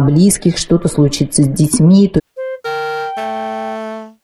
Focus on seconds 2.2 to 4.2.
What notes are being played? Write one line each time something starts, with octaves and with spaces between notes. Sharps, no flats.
C5
A#4 G5
A3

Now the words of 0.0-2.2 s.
близких, что-то случится с детьми, то